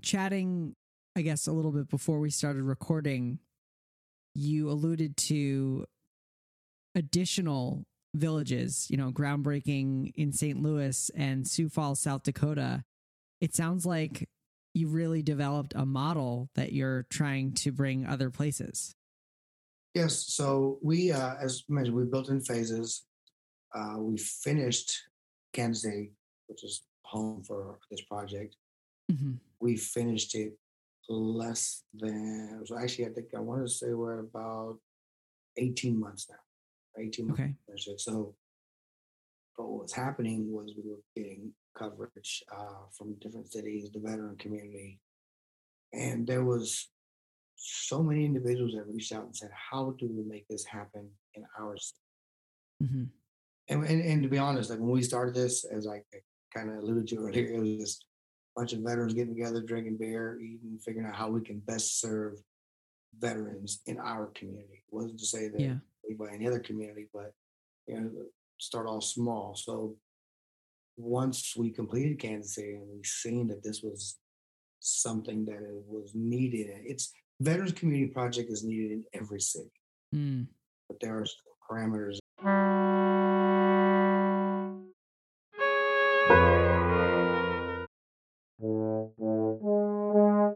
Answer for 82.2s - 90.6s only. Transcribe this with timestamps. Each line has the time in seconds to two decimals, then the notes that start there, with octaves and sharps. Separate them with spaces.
82.44 G3 F#4
85.57 G#4 C#5
86.30 F2 B4
86.89 A#4
88.61 A2
89.20 A2
89.63 G#3
90.12 G#3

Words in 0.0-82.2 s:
chatting, I guess, a little bit before we started recording, you alluded to additional villages, you know, groundbreaking in St. Louis and Sioux Falls, South Dakota. It sounds like you really developed a model that you're trying to bring other places. Yes. So we, uh, as mentioned, we built in phases. Uh, we finished Kansas City, which is home for this project. Mhm. we finished it less than so actually I think I want to say we're about 18 months now. 18 months Okay. So but what was happening was we were getting coverage uh, from different cities, the veteran community. And there was so many individuals that reached out and said, How do we make this happen in our city? Mhm. And, and, and to be honest, like when we started this, as I kind of alluded to earlier, it was just a bunch of veterans getting together, drinking beer, eating, figuring out how we can best serve veterans in our community. It wasn't to say that Yeah. In the other community, but you know, start off small. So once we completed Kansas City and we seen that this was something that it was needed, it's Veterans Community Project is needed in every city Mm. but there are parameters